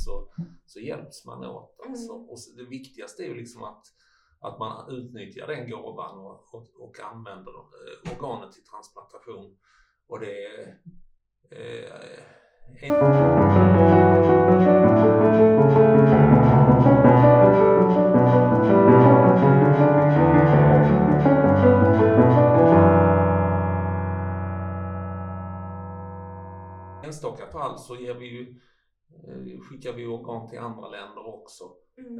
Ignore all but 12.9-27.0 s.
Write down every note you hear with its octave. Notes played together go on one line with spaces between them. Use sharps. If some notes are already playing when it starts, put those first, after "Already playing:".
Already playing: D4
C#3
E2
G2
F#3
E3
F#4
E3
F#4
F#3
D4
A2
A3
A3
A4
C#3
A3
C#3
D2
B2
C#2
B2
C#4
B2
D4
G3
A4
F#3
D4
B2
B3
A2
G3
B2
C#4
F#3
C#3
D3
D4
D3
E2
D3
D2
D2
F#3
D3
C#4
G2
B3
A2
A3
B2
D4
E3
F#2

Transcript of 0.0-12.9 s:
så, så hjälps man åt. Alltså. Mm. Och det viktigaste är ju liksom att, att man utnyttjar den gåvan och, och, och använder eh, organet till transplantation. Och det är eh,